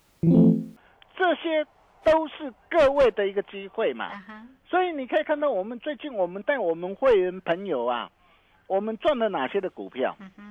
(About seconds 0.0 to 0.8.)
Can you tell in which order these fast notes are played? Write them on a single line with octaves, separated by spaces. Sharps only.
E3 F3 C4 A3